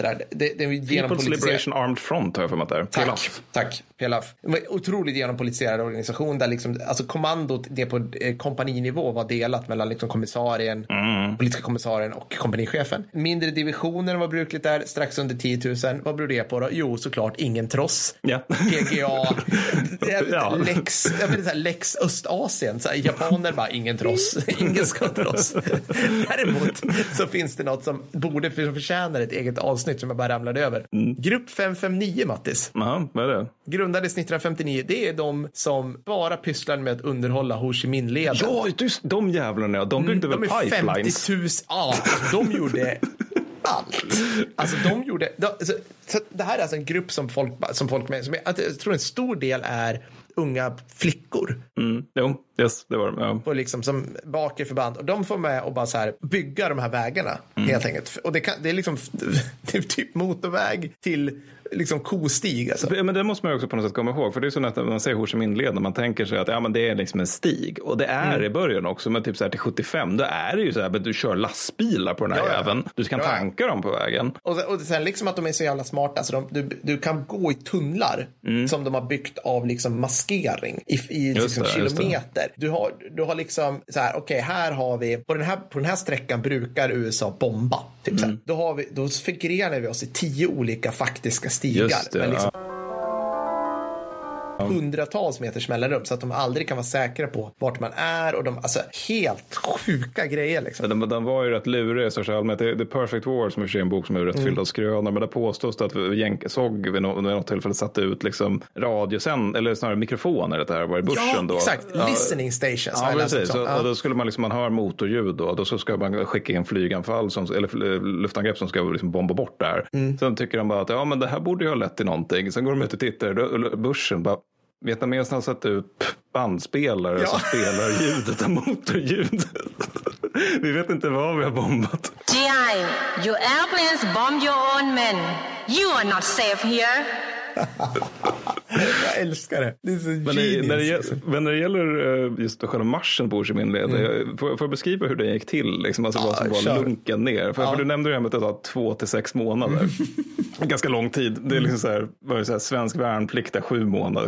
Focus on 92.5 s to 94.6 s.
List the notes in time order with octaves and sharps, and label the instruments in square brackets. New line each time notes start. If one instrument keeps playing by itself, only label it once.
[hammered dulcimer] F#3
C5
A3
F4
G#5
D4
E4
D#5
D#5
D#4
D4
D#4